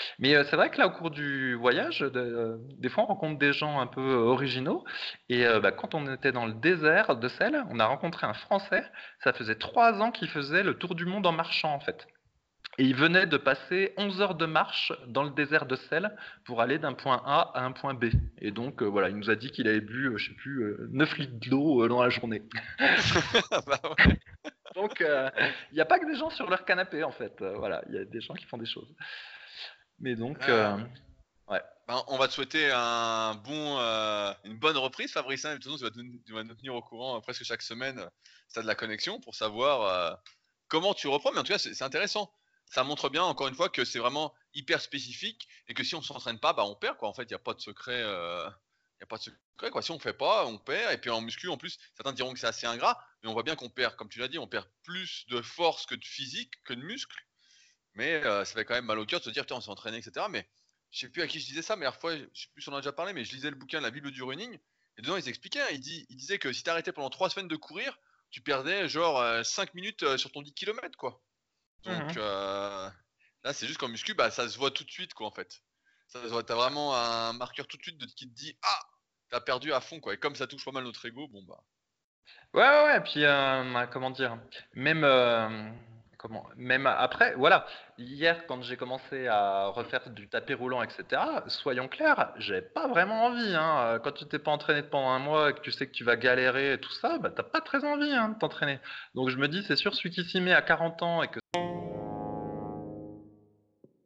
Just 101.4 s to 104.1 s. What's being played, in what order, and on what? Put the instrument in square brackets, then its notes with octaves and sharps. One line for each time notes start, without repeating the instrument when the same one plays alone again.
[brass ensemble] A1 D#2 G#2 [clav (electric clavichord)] F3